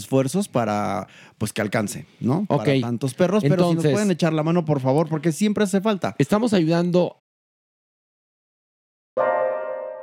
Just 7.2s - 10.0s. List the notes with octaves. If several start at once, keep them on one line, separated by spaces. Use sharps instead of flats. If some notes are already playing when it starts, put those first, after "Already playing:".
C5 D5 D#5 F5 A5 A#5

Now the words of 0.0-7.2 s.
esfuerzos para pues que alcance, ¿no? Ok. Para tantos perros, pero si nos pueden echar la mano, por favor, porque siempre hace falta. Estamos ayudando